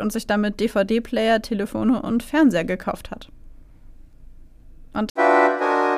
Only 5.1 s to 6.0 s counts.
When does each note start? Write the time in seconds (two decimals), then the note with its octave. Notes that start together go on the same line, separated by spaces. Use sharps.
5.18 D4 F4 F#4 B4 E5 G5
5.60 D4 F#4 A#4 C5 D#5 G#5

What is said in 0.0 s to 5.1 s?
und sich damit DVD-Player, Telefone und Fernseher gekauft hat. Und